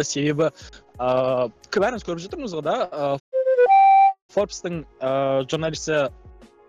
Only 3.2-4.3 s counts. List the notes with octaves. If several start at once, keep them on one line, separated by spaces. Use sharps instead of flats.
C5
C5
B4
G5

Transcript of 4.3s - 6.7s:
форбстың ыыы журналисі